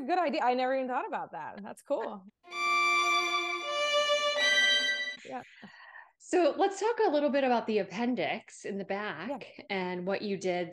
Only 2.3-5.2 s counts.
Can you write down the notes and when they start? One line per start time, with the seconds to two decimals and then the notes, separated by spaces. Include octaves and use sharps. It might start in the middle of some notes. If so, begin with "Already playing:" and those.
2.50 F4 D6
3.65 D5
4.39 G6 B6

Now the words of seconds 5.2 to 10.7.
Yeah. So let's talk a little bit about the appendix in the back yeah. and what you did